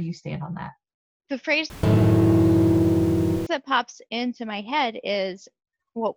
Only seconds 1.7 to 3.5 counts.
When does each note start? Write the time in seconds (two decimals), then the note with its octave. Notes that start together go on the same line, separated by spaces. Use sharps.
1.83 F#2 A2 D#3 E3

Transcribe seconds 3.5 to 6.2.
that pops into my head is what